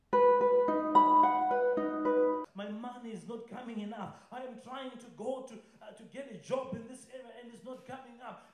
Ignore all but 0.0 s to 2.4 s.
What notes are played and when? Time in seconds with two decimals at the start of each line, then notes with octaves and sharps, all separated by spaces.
0.13 B4
0.41 B4
0.68 D#4
0.95 B5
1.23 F#5
1.51 B4
1.77 D#4
2.05 B4